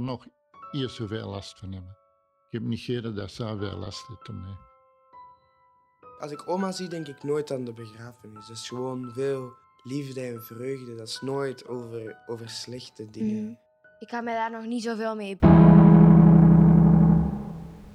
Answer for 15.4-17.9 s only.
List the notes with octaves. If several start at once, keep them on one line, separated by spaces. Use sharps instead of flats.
C#2 E3 G3 G#3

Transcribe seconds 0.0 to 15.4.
nog eerst zoveel last van hebben. Ik heb niet geren dat zij veel last heeft ermee. Als ik oma zie, denk ik nooit aan de begrafenis. Dat is gewoon veel liefde en vreugde. Dat is nooit over, over slechte dingen. Mhm. Ik ga mij daar nog niet zoveel mee